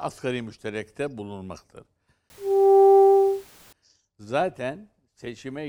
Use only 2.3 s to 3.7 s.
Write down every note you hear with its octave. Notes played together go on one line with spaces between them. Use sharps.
G4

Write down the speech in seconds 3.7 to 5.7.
Zaten seçime